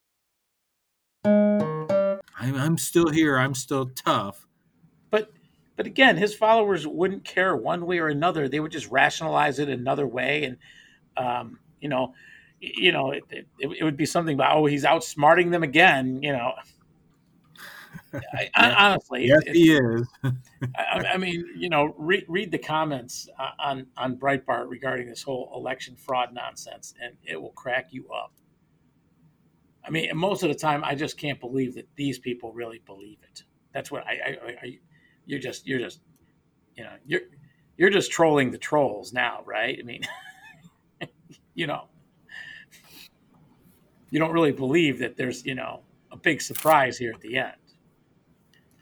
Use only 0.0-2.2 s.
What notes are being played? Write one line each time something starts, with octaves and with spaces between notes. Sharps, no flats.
G#3
D#3
G3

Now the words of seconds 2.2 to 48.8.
i'm, I'm still here i'm still tough But but again, his followers wouldn't care one way or another. They would just rationalize it another way, and um, you know, you know, it, it, it would be something about oh, he's outsmarting them again. You know, I, I, honestly, yes it- he is I, I mean, you know, read read the comments on on Breitbart regarding this whole election fraud nonsense, and it will crack you up. I mean, most of the time, I just can't believe that these people really believe it. That's what I, I, I, I you're just you're just you know you're you're just trolling the trolls now, right? I mean, you know, you don't really believe that there's you know a big surprise here at the end.